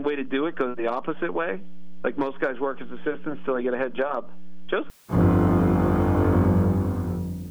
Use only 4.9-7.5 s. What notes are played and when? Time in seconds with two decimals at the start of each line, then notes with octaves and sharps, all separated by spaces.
5.09 G1 F2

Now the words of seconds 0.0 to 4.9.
way to do it, go the opposite way like most guys work as assistants till they get a head job. Joe's